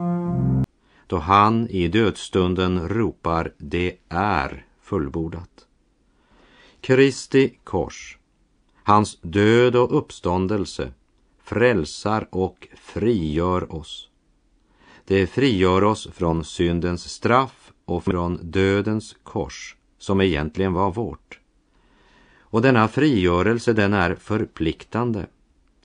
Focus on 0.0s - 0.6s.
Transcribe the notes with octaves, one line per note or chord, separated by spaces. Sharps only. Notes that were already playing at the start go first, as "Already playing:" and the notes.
Already playing: F3
C2 C3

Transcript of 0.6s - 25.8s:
då han i dödsstunden ropar det är fullbordat. Kristi kors, hans död och uppståndelse frälsar och frigör oss. Det frigör oss från syndens straff och från dödens kors, som egentligen var vårt. Och denna frigörelse den är förpliktande.